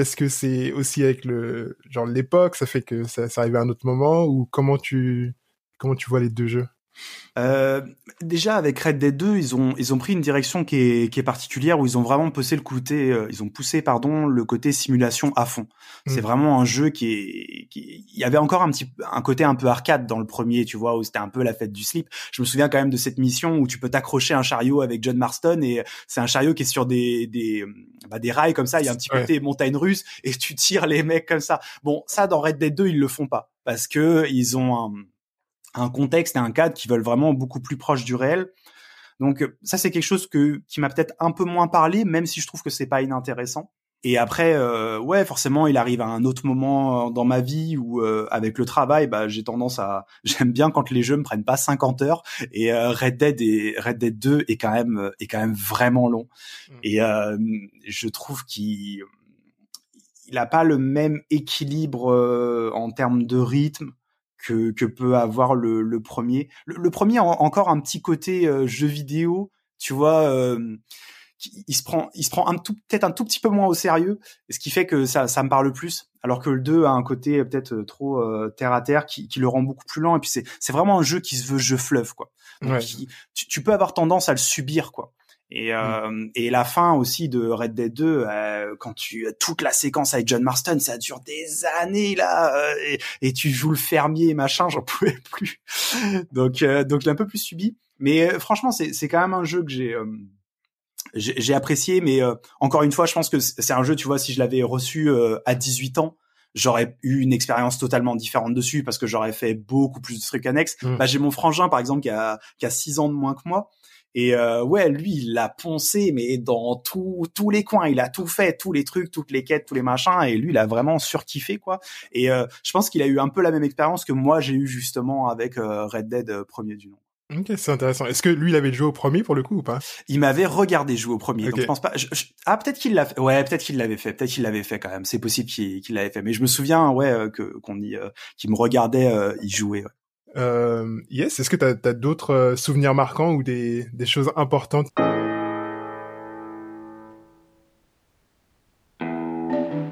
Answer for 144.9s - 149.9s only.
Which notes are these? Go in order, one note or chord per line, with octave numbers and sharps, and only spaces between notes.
A2 E3 G#4 D#5 D#6
E2
C4 D5
D#3 D4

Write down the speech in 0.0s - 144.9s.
Est-ce que c'est aussi avec le genre l'époque, ça fait que ça, ça arrive à un autre moment? Ou comment tu comment tu vois les deux jeux? Euh, déjà avec Red Dead 2, ils ont ils ont pris une direction qui est qui est particulière où ils ont vraiment poussé le côté euh, ils ont poussé pardon le côté simulation à fond. C'est mm. vraiment un jeu qui est qui il y avait encore un petit un côté un peu arcade dans le premier, tu vois, où c'était un peu la fête du slip. Je me souviens quand même de cette mission où tu peux t'accrocher un chariot avec John Marston et c'est un chariot qui est sur des des bah, des rails comme ça, il y a un petit côté montagne russe et tu tires les mecs comme ça. Bon, ça dans Red Dead 2, ils le font pas parce que ils ont un un contexte et un cadre qui veulent vraiment beaucoup plus proche du réel. Donc ça c'est quelque chose que qui m'a peut-être un peu moins parlé, même si je trouve que c'est pas inintéressant. Et après, euh, ouais, forcément, il arrive à un autre moment dans ma vie où, euh, avec le travail, bah, j'ai tendance à, j'aime bien quand les jeux me prennent pas 50 heures. Et euh, Red Dead et Red Dead 2 est quand même est quand même vraiment long. Mmh. Et je trouve qu'il il a pas le même équilibre en termes de rythme que, que peut avoir le, le premier. Le, premier a encore un petit côté euh, jeu vidéo, tu vois. Euh, il se prend, il se prend un tout, peut-être un tout petit peu moins au sérieux, ce qui fait que ça, ça me parle plus. Alors que le 2 a un côté euh, peut-être trop terre à terre qui, qui le rend beaucoup plus lent. Et puis c'est, c'est vraiment un jeu qui se veut jeu fleuve, quoi. tu, tu, peux avoir tendance à le subir, quoi. Et, euh, et la fin aussi de Red Dead 2, euh, quand tu toute la séquence avec John Marston, ça dure des années là, euh, et, et, tu joues le fermier machin, j'en pouvais plus. donc euh, donc j'ai un peu plus subi. Mais euh, franchement, c'est c'est quand même un jeu que j'ai j'ai apprécié, mais encore une fois, je pense que c'est un jeu, tu vois, si je l'avais reçu à 18 ans, j'aurais eu une expérience totalement différente dessus parce que j'aurais fait beaucoup plus de trucs annexes. Mmh. Bah, j'ai mon frangin par exemple qui a qui a six ans de moins que moi et euh, ouais, lui, il l'a poncé, mais dans tous tous les coins, il a tout fait, tous les trucs, toutes les quêtes, tous les machins, et lui, il a vraiment surkiffé quoi. Et euh, je pense qu'il a eu un peu la même expérience que moi j'ai eu justement avec euh, Red Dead euh, premier du nom. Ok, c'est intéressant. Est-ce que lui, il avait joué au premier pour le coup ou pas? Il m'avait regardé jouer au premier. Donc je pense pas. ah, peut-être qu'il l'a fait. Ouais, peut-être qu'il l'avait fait. Peut-être qu'il l'avait fait quand même. C'est possible qu'il l'avait fait. Mais je me souviens, ouais, que qu'on y, qu'il me regardait y jouer. Ouais. Euh, yes, est-ce que tu as, d'autres euh, souvenirs marquants ou des, des, choses importantes